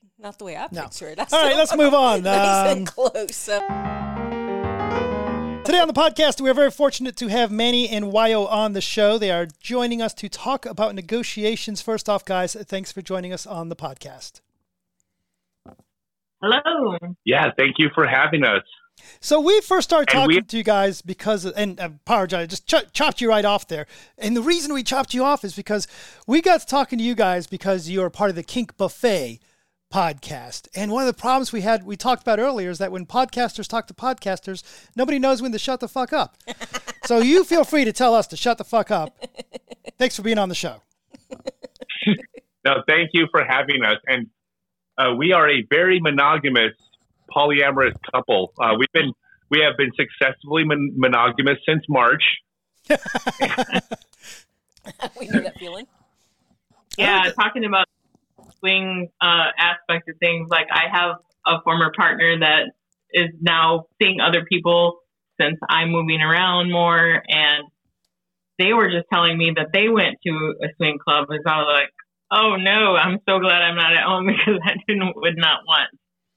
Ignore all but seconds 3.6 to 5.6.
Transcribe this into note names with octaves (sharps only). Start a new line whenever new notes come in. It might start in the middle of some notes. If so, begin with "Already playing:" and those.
Already playing: G4
C#2
C#2
C#2
A#3
A#3
G3
G2
D#2 G#4
A#4
D#2 B4
G#3
D#2